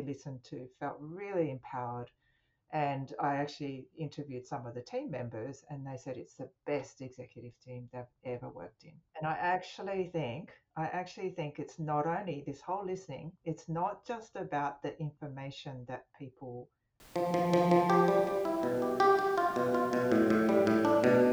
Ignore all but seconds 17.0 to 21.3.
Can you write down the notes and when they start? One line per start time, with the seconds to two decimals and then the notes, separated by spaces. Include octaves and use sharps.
17.16 F3
17.34 F3
17.53 F3
17.71 F3
17.90 G4
18.08 G3
18.27 G3
18.45 E4
18.63 B2
18.82 G4
19.00 G4
19.19 G4
19.38 F4
19.56 B2
19.74 F4
19.93 B2
20.12 A2
20.30 A2
20.49 G3
20.67 A2
20.85 D4
21.04 B2